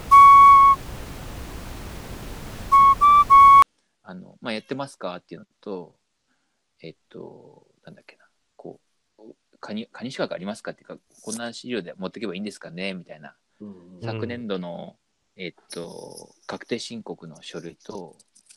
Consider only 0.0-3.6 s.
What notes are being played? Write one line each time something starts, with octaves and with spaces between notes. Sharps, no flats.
C#6
C#6
D6
C#6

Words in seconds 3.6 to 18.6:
あの、まあ、やってますかっていうのとえっとなんだっけな。こう加入加入資格ありますかっていうかこんな資料で持っていけばいいんですかねみたいな。うんうん。ん。昨年度の、えっと確定申告の書類と